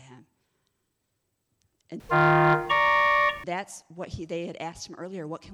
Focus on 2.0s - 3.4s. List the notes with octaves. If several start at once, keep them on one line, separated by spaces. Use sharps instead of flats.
D#3 F4
D5 A#5 C#6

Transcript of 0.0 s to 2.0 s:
him. And